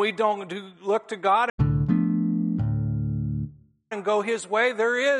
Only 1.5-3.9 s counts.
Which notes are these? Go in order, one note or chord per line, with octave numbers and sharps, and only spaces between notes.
C2 A2 D3
F3 A3 B3 D4
D2 A2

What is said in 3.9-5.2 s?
and go His way, there